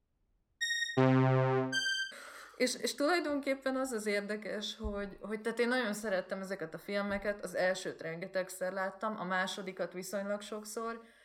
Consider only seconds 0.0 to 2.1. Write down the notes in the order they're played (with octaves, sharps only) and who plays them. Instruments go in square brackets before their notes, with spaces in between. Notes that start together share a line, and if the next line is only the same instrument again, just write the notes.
[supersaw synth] A#6
C3
G6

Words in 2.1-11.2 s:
És, és tulajdonképpen az az érdekes, hogy, hogy tehát én nagyon szerettem ezeket a filmeket, az elsőt rengetegszer láttam, a másodikat viszonylag sokszor,